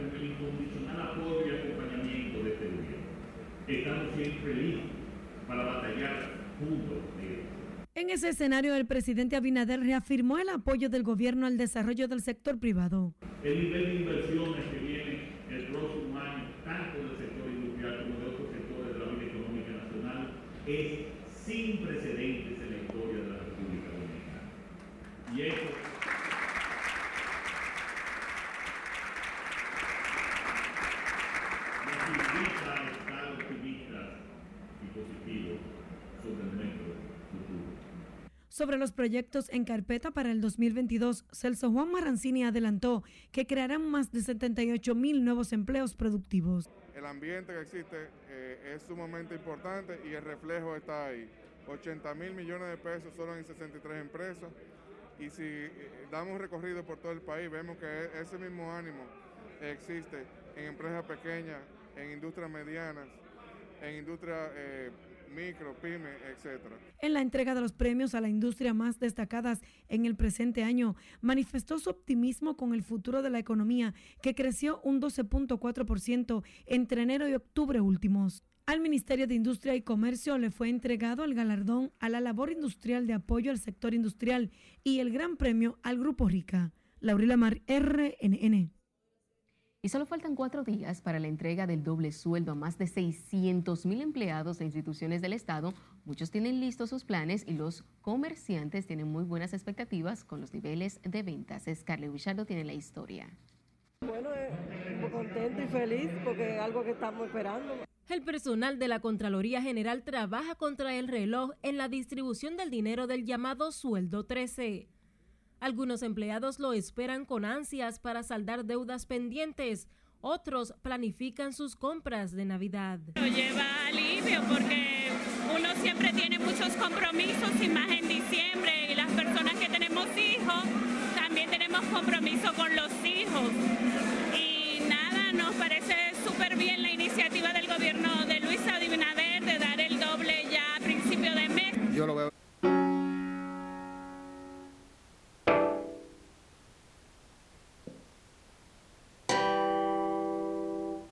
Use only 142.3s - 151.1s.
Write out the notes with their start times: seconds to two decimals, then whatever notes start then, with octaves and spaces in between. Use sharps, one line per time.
142.63 F#3 C#4
145.47 E3 G3 A3 D4 E4 G#4
149.29 E3 G3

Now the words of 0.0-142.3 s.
con el incondicional apoyo y acompañamiento de este gobierno. Estamos siempre listos para batallar juntos. En ese escenario, el presidente Abinader reafirmó el apoyo del gobierno al desarrollo del sector privado. El nivel de inversiones que viene el próximo año, tanto del sector industrial como de otros sectores de la vida económica nacional, es sin precedentes en la historia de la República Dominicana. Y eso Sobre los proyectos en carpeta para el 2022, Celso Juan Marrancini adelantó que crearán más de 78 mil nuevos empleos productivos. El ambiente que existe eh, es sumamente importante y el reflejo está ahí. 80 mil millones de pesos solo en 63 empresas. Y si eh, damos recorrido por todo el país, vemos que e-, ese mismo ánimo existe en empresas pequeñas, en industrias medianas, en industrias eh, micro, pyme, etcétera. En la entrega de los premios a la industria más destacadas en el presente año, manifestó su optimismo con el futuro de la economía, que creció un 12.4% entre enero y octubre últimos. Al Ministerio de Industria y Comercio le fue entregado el galardón a la labor industrial de apoyo al sector industrial y el gran premio al Grupo Rica. Laurila Mar, RNN. Y solo faltan cuatro días para la entrega del doble sueldo a más de 600 mil empleados de instituciones del Estado. Muchos tienen listos sus planes y los comerciantes tienen muy buenas expectativas con los niveles de ventas. Scarlett Wichardo tiene la historia. Bueno, eh, contento y feliz porque es algo que estamos esperando. El personal de la Contraloría General trabaja contra el reloj en la distribución del dinero del llamado sueldo 13. Algunos empleados lo esperan con ansias para saldar deudas pendientes. Otros planifican sus compras de Navidad. Lo lleva alivio porque uno siempre tiene muchos compromisos y más en diciembre y las personas que tenemos hijos también tenemos compromiso con los hijos. Y nada, nos parece súper bien la iniciativa del gobierno de Luis Abinader de dar el doble ya sido